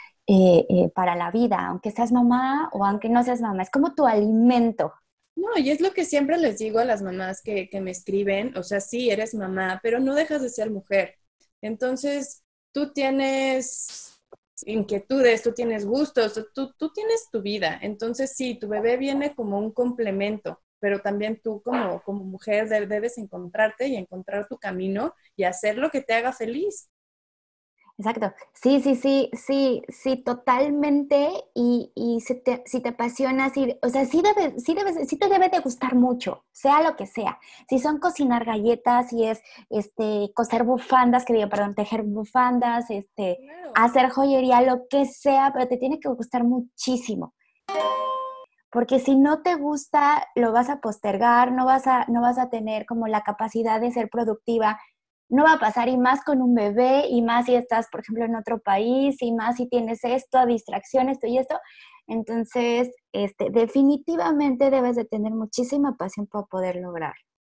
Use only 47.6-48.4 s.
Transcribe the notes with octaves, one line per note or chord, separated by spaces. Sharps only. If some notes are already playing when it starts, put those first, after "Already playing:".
G4
D#4
C5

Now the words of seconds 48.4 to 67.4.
Porque si no te gusta, lo vas a postergar, no vas a, no vas a tener como la capacidad de ser productiva no va a pasar y más con un bebé y más si estás, por ejemplo, en otro país y más si tienes esto, distracción, esto y esto. Entonces, este, definitivamente debes de tener muchísima pasión para poder lograr.